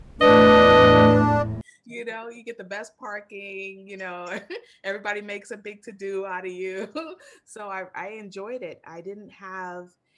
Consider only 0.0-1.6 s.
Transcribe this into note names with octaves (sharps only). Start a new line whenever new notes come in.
E2 A2 D4 B4 D#5